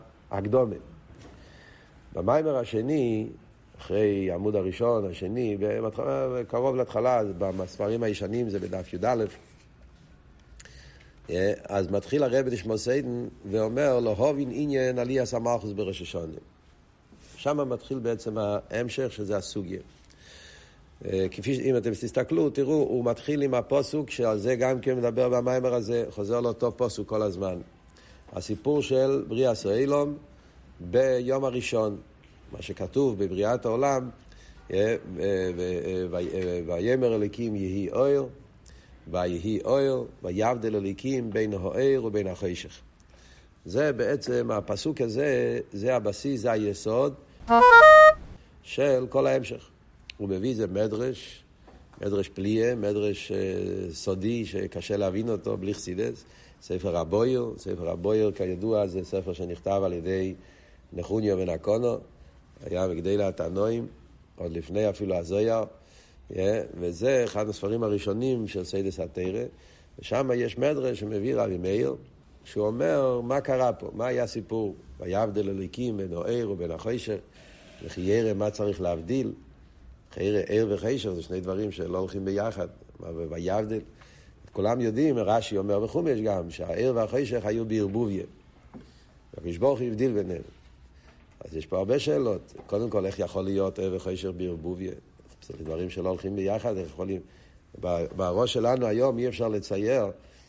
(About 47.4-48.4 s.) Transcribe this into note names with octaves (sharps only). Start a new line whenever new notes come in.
A#3
B4
A#4
D#5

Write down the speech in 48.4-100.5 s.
של כל ההמשך. הוא מביא איזה מדרש, מדרש פליה, מדרש uh, סודי שקשה להבין אותו בלי חסידס, ספר הבהיר, ספר הבהיר כידוע זה ספר שנכתב על ידי נחוניא בן הקנה, היה מגדולי התנאים, עוד לפני אפילו הזוהר, yeah, וזה אחד הספרים הראשונים של סודות התורה. ושם יש מדרש שמביא רבי מאיר, שהוא אומר מה קרה פה, מה היה הסיפור, ויבדל אלוקים בין האור ובין החושך, וכי ירא מה צריך להבדיל, הרי, אור וחושך זה שני דברים שלא הולכים ביחד, ויבדל. כולם יודעים, רש"י אומר בחומש גם, שהעיר והחיישך היו בערבוביה. הקדוש ברוך הוא הבדיל ביניהם. אז יש פה הרבה שאלות. קודם כל, איך יכול להיות עיר וחיישר בערבוביה? זה דברים שלא הולכים ביחד, איך יכולים... בראש שלנו היום אי אפשר לצייר